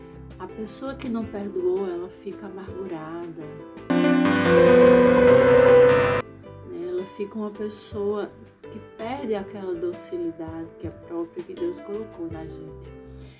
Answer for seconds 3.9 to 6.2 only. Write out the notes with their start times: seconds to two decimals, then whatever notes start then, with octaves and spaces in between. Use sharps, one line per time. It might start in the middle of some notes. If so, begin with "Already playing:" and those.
Already playing: F3 C4 D4
4.04 D4
4.25 G2
4.45 F3 B4
4.57 C5
4.66 B3 B4
4.82 B3 C5
4.93 B4
5.05 G2 C5
5.17 B4
5.27 C3 C5
5.41 B4
5.48 G1
5.54 C5
5.66 C3 B4
5.89 G1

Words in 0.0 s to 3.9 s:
a pessoa que não perdoou, ela fica amargurada,